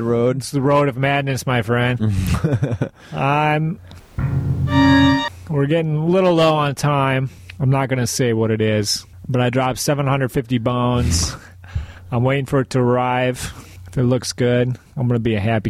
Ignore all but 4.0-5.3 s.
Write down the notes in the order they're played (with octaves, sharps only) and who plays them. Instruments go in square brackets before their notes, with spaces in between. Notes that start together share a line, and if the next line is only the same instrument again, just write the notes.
[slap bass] F1 A#2 C#3
[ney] C#4 [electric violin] D5 A#5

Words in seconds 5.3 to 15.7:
We're getting a little low on time. I'm not going to say what it is, but I dropped 750 bones. I'm waiting for it to arrive. If it looks good, I'm going to be a happy